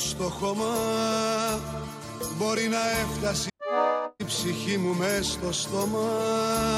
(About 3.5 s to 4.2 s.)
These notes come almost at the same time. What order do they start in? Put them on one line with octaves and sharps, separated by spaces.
D5 G#4 B3 D#4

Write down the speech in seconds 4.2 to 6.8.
η ψυχή μου μες στο στόμα.